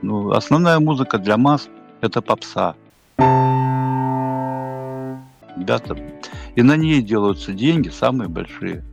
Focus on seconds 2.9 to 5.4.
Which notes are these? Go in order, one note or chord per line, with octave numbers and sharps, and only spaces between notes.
C3 A5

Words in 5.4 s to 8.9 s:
Ребята, и на ней делаются деньги самые большие.